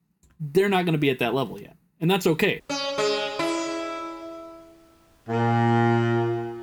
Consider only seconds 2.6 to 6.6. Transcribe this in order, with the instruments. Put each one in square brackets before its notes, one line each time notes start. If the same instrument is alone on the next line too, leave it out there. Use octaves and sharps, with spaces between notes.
[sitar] C#4
G#3
E4
[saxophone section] A#2